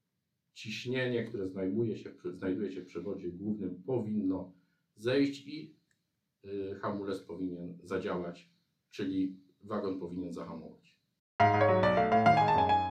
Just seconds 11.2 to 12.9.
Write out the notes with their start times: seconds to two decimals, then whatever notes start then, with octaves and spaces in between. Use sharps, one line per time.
11.40 G#2 F5
11.54 G#2
11.61 C#5
11.69 F#3
11.83 B1 D5
11.97 A3 F5
12.12 A2 F5
12.26 G#1 F5
12.37 G#3 G#5
12.48 A5
12.55 F#2 G#5
12.69 G#5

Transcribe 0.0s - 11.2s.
Ciśnienie, które znajduje się, znajduje się w przewodzie głównym, powinno zejść i y, hamulec powinien zadziałać, czyli wagon powinien zahamować.